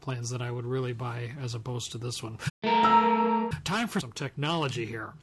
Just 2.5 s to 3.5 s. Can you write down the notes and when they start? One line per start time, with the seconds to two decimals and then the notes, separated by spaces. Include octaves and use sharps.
2.64 A3 A#4
2.83 A#5 E6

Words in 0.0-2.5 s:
plans that I would really buy as opposed to this one.